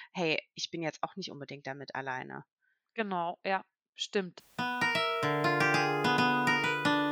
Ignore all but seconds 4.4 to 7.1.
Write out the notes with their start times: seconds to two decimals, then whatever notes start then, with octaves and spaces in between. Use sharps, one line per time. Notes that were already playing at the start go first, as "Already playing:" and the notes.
4.58 B3
4.81 A#4
4.95 E5
5.23 D3
5.44 F4
5.60 G4
5.74 G#4
6.04 B3
6.18 B3
6.47 A#4
6.64 B4
6.85 D4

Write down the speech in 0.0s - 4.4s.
hey, ich bin jetzt auch nicht unbedingt damit alleine. Genau, ja, stimmt.